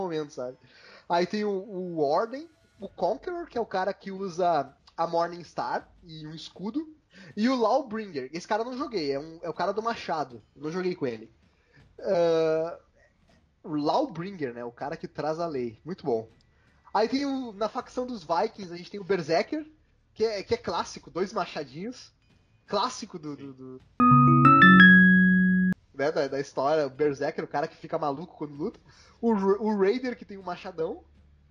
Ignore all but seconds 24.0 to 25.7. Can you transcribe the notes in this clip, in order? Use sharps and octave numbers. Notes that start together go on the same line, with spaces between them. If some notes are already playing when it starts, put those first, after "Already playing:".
Already playing: B3 D#6
C#3
E4
C#4 E6
F#3 A6
G#6